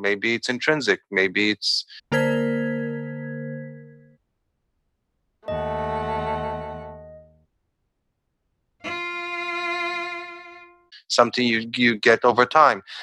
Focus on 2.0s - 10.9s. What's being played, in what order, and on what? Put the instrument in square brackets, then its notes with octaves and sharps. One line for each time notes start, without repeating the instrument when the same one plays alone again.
[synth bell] D3 A#3 A#4 C5 G#6 B6
[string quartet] D#2 F#5 [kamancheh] A3 [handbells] D#5
[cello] F4 F5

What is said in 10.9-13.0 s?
something you, you get over time.